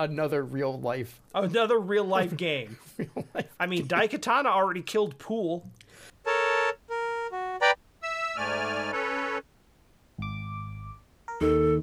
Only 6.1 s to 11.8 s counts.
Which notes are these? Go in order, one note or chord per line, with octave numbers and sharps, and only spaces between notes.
A4 A#4 C#5 A5
A#4
F#4
B4 D5 G5 A#5 B5
E5 E6
G#2 A3 D5 G#5 F6
C#4 A4 B4 C#5
G#1 D6
A#4
D#2 D#3 A4